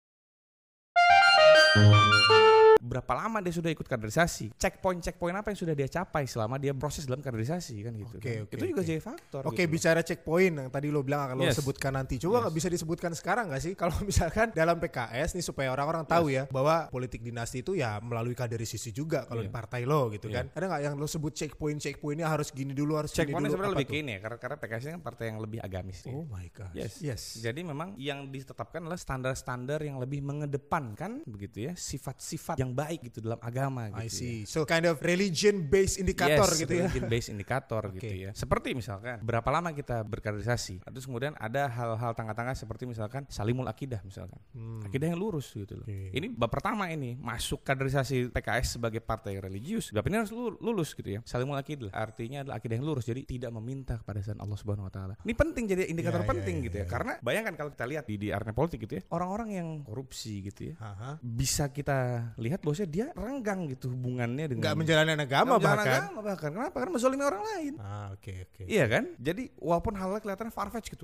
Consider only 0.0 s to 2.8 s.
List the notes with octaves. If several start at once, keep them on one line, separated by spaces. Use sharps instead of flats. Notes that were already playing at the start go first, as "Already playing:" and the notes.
F5
G5
F6
D#5
G6
G#2
D6
F6
A4
A4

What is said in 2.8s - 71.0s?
Berapa lama dia sudah ikut kaderisasi? Checkpoint-checkpoint apa yang sudah dia capai selama dia proses dalam kaderisasi kan gitu. Oke, kan. oke, Itu juga jadi faktor. Oke gitu. bicara checkpoint yang tadi lo bilang akan lo Yes. sebutkan nanti. Coba nggak bisa disebutkan sekarang nggak sih? Kalau misalkan dalam PKS nih supaya orang-orang tahu ya bahwa politik dinasti itu ya melalui kaderisasi juga kalau Iya. di partai lo gitu Iya. kan. Ada nggak yang lo sebut checkpoint checkpointnya harus gini dulu harus gini Checkpointnya dulu. sebenarnya lebih tuh? ke ini ya, karena, karena PKS ini kan partai yang lebih agamis. ya. Oh my god. Yes. Yes. Jadi memang yang ditetapkan adalah standar-standar yang lebih mengedepankan begitu ya sifat-sifat yang baik gitu dalam agama gitu. I ya. see. So kind of religion based indicator yes, gitu ya. religion based indikator gitu Oke. ya. Seperti misalkan berapa lama kita berkaderisasi. Terus kemudian ada hal-hal tangga-tangga seperti misalkan salimul akidah misalkan. Akidah yang lurus gitu loh. Hmm. Oke. Ini bab pertama ini masuk kaderisasi PKS sebagai partai religius, bab ini harus lulus gitu ya. Salimul akidah artinya adalah akidah yang lurus. Jadi tidak meminta kepada zat Allah Subhanahu wa taala. Ini penting jadi indikator Ya, penting ya, gitu ya. ya. Karena bayangkan kalau kita lihat di di arena politik gitu ya, orang-orang yang korupsi gitu ya. Aha. Bisa kita lihat bahwasanya dia renggang gitu hubungannya dengan Nggak menjalani agama Nggak menjalankan bahkan. agama bahkan. Kenapa? Karena menzolimi orang lain. Ah, oke oke. Iya kan? Jadi walaupun halnya kelihatannya farfetch gitu.